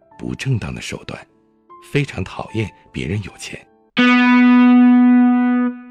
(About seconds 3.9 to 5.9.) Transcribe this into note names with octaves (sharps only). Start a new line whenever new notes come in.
B3